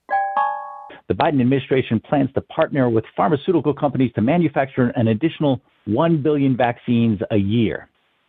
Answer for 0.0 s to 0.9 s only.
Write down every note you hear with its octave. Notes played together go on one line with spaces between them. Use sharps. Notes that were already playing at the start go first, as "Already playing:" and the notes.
F#4 D5 G5
D5 G#5 A5 B5 C#6 D#6